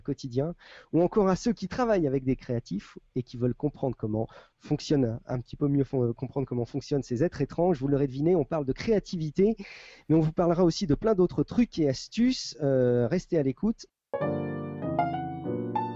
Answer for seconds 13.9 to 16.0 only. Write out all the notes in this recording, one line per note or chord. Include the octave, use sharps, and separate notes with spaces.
C#5
G2 D3 F3 A#3 D5
F2 C#3 E3 D#5
F5
F#5
A#2 F#3 B3 D4
A5